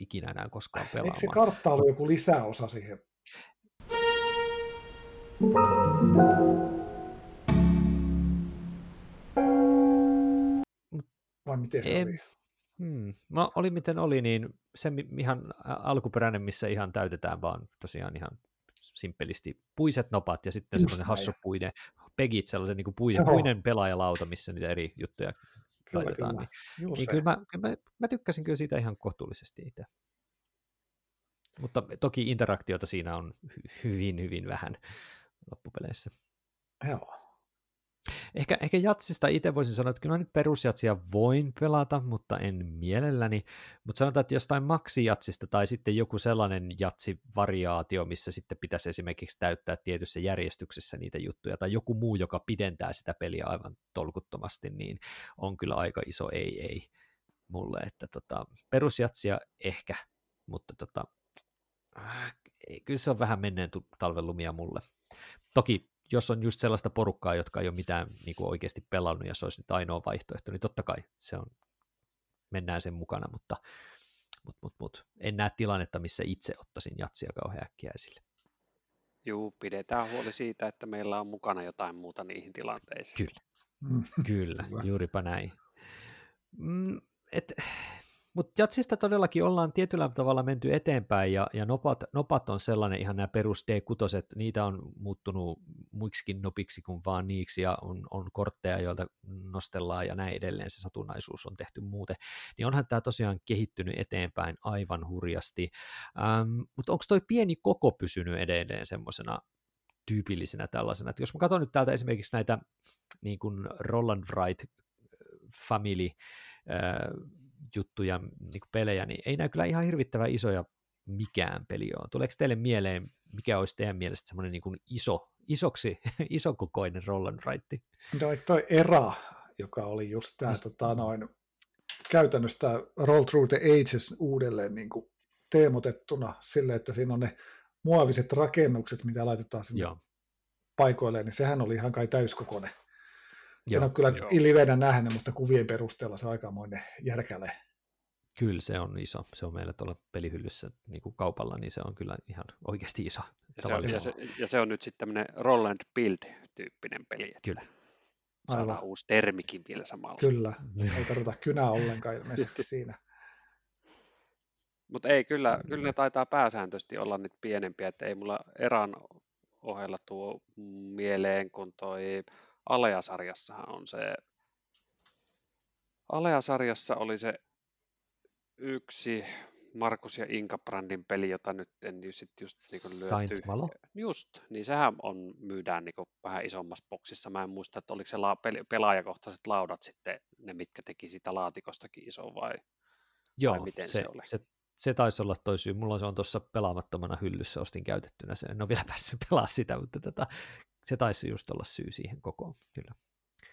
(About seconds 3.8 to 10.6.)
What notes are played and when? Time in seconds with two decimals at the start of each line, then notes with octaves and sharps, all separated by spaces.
3.92 A#4
5.41 G3 A#3 A4
5.53 G2 G#4 C5 A#5 D#6 E6
5.70 F#2 B4
5.85 D#3
6.01 G2 F3 A#3
6.15 E4 F#4 G#4 C5 F5 F#5
7.48 C#2 F3
9.37 C#4 B4 F5 G5